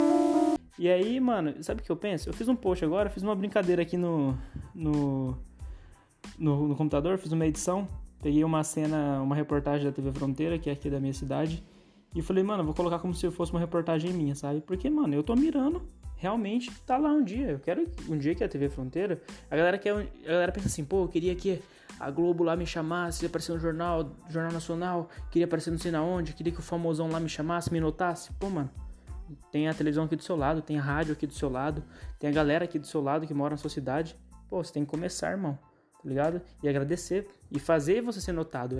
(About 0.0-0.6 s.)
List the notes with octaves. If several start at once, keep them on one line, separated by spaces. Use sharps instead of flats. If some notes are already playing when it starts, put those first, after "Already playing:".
Already playing: D4 E4
F4
D#4 F4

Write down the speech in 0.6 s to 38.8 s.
E aí, mano, sabe o que eu penso? Eu fiz um post agora, fiz uma brincadeira aqui no no, no, no computador, fiz uma edição, peguei uma cena, uma reportagem da TV Fronteira, que é aqui da minha cidade, e falei, mano, vou colocar como se fosse uma reportagem minha, sabe? Porque, mano, eu tô mirando realmente tá lá um dia. Eu quero um dia que a TV Fronteira. A galera quer, a galera pensa assim, pô, eu queria que a Globo lá me chamasse, aparecer no jornal, Jornal Nacional, queria aparecer não sei na onde, queria que o famosão lá me chamasse, me notasse. Pô, mano, tem a televisão aqui do seu lado, tem a rádio aqui do seu lado, tem a galera aqui do seu lado que mora na sua cidade. Pô, você tem que começar, irmão. Ligado? E agradecer e fazer você ser notado.